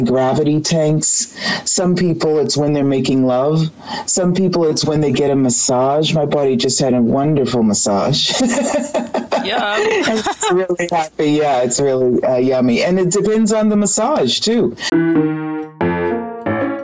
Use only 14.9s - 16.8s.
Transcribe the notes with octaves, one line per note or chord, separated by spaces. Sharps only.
E3
D#3
F2
A#3
A1
C#4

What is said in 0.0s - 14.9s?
gravity tanks, some people it's when they're making love, some people it's when they get a massage. My body just had a wonderful massage. Yeah. it's really happy. Yeah, it's really uh, yummy, and it depends on the massage too,